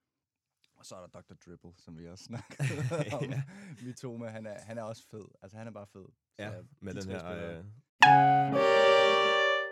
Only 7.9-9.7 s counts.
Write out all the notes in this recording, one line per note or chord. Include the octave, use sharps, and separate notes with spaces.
C#3 F#5 G#5
G4 A#4 C#5 D5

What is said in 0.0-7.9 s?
Og så er der Dr. Dribble, som vi også snakkede om. ja. Mitoma, han er, han er også fed. Altså, han er bare fed. Så ja, med den her